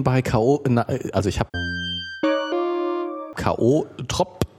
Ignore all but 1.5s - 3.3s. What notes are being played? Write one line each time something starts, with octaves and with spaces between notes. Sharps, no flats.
F2 G6
D#4 C#5 D6 F#6
F4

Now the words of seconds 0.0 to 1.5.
bei K.O., also ich habe